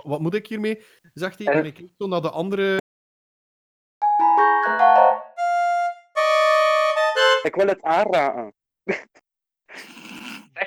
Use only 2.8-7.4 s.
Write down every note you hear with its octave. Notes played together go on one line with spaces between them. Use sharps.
G#5
E4 G#5 A#5 B5
G#4 C#6 G6 A#6
A3 B4 E5 A#5 F#6 G#6
F5 F#5 A5 C#6
C5 C#5 D#5 E5 G5 A#5
F5
D5 D#5 C#6
D#5 A5
A4 C5 A5 C6 F#6